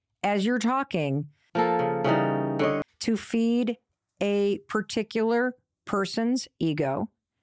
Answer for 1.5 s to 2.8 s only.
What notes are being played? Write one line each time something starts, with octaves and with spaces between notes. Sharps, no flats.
F3 A#3 A4
C#3
C#3 E3 G3 D#4
D3 C#5 D#5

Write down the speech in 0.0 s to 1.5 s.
as you're talking